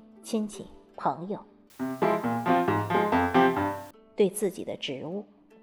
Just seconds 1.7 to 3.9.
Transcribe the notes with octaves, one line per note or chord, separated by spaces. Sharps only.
C3
F3 G#3 E4
A#2
F3 C4 F4
G#2
F3 G#3
F2
C3 F3 C4 G4
G2